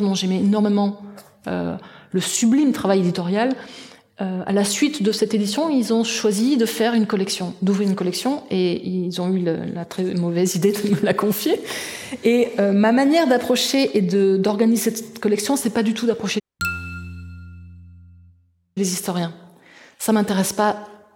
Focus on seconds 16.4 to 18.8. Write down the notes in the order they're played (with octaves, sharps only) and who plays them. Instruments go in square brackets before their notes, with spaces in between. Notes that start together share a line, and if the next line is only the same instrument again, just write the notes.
[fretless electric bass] F2 [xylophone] F6 E7